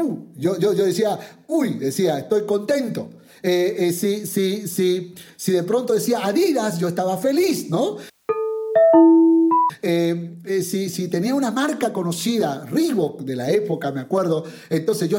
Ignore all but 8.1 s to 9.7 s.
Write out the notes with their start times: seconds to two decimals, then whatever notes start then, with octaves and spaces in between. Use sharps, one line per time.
8.29 A4
8.75 E5
8.93 E4
9.51 B5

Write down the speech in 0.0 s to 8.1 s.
yo, yo, yo decía, uy, decía, estoy contento. Eh, eh, si, si, si, si, de pronto decía Adidas, yo estaba feliz, ¿no?